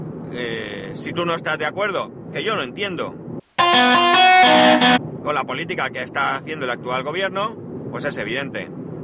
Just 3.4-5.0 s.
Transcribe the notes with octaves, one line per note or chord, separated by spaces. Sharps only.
F4
B3
F4
F#4
B3 D#4
F2 B3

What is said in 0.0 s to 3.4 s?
Eh, si tú no estás de acuerdo, que yo no entiendo,